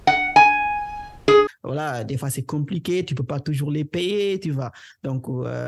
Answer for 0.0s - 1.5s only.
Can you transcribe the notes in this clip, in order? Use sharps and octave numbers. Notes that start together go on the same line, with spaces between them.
F#5
G#5
G#4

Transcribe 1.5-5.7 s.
Voilà, des fois, c'est compliqué. Tu peux pas toujours les payer, tu vois. Donc,